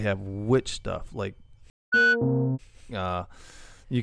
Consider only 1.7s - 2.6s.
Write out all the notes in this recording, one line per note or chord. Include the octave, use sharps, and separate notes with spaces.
A#3 F#6
C3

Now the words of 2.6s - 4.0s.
uh, you